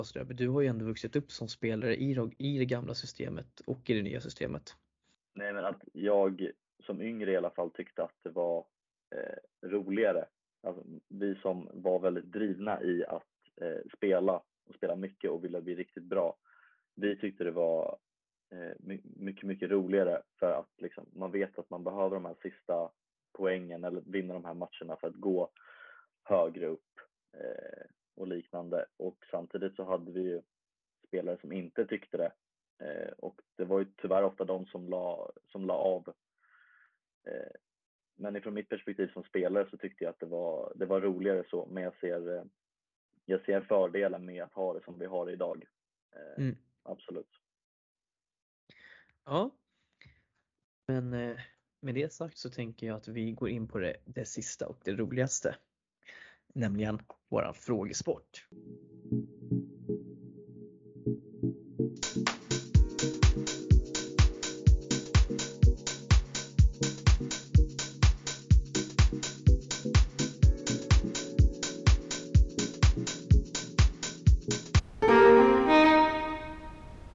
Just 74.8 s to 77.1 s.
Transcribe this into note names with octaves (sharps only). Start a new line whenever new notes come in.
A4
A#3 G4 A#4
C4
D#4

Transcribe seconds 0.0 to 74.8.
Ströby? Du har ju ändå vuxit upp som spelare i, i det gamla systemet och i det nya systemet. Nej men att jag som yngre i alla fall tyckte att det var eh, roligare. Alltså, vi som var väldigt drivna i att eh, spela och spela mycket och ville bli riktigt bra. Vi tyckte det var eh, mycket, mycket roligare för att liksom, man vet att man behöver de här sista poängen eller vinna de här matcherna för att gå högre upp eh, och liknande. Och samtidigt så hade vi ju spelare som inte tyckte det eh, och det var ju tyvärr ofta de som la, som la av. Eh, men ifrån mitt perspektiv som spelare så tyckte jag att det var, det var roligare så, men jag ser eh, jag ser fördelen med att ha det som vi har det idag. Eh, mm. Absolut. Ja, men med det sagt så tänker jag att vi går in på det, det sista och det roligaste, nämligen våran frågesport.